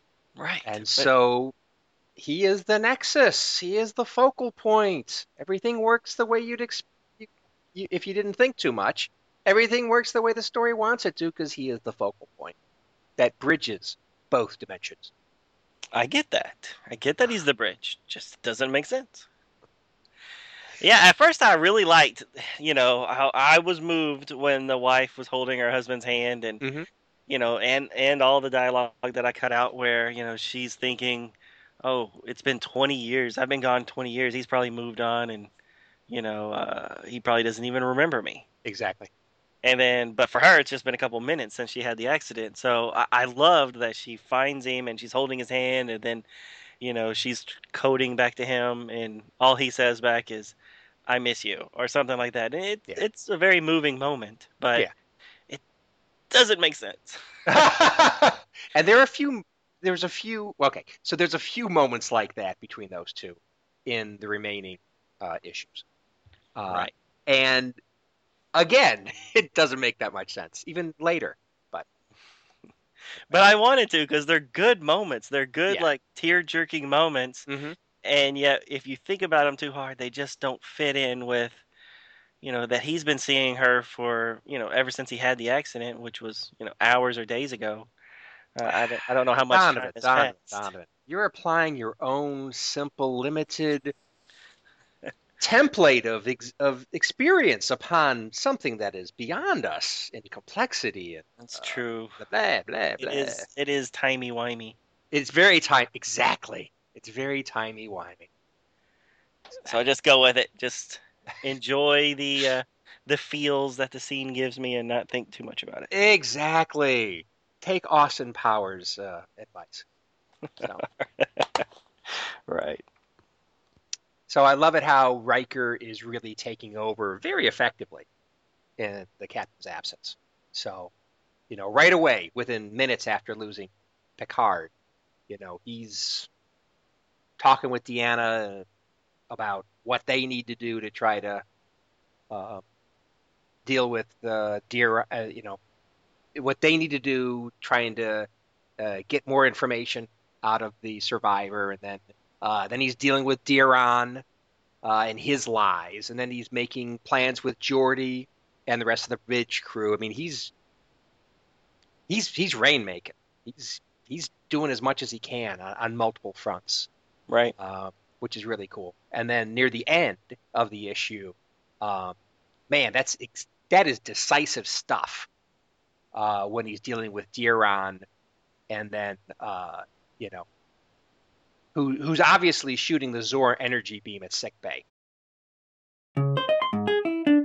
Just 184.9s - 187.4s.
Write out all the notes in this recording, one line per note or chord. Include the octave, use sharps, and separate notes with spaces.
C#3
C5
D#5
C6
G#2
G#4
E4
D4